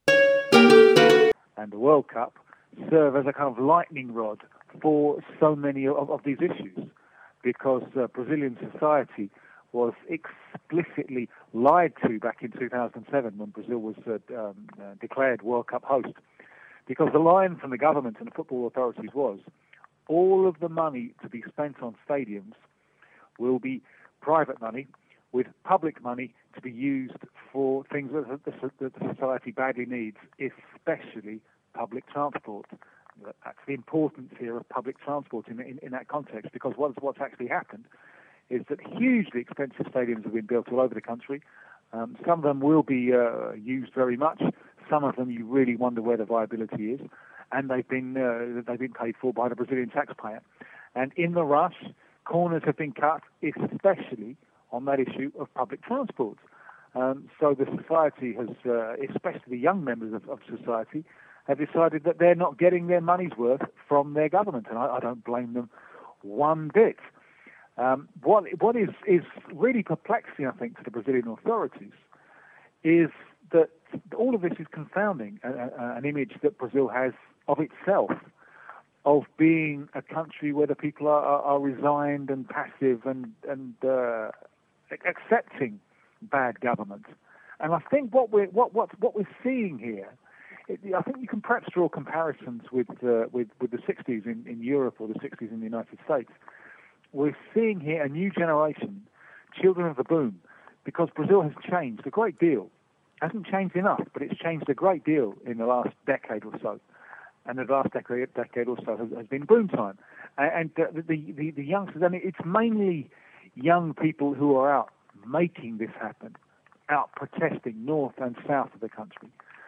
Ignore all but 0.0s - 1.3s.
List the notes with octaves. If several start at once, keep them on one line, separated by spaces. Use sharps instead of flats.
C#5
A#3 G4 A#4 G5
G4 A4
A#3 F#4 B4
F#4